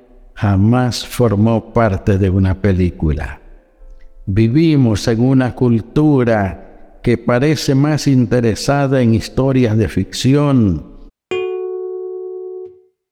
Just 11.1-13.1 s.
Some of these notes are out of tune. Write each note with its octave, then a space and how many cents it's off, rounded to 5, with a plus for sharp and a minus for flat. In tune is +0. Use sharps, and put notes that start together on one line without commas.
F#4 +0 A4 +0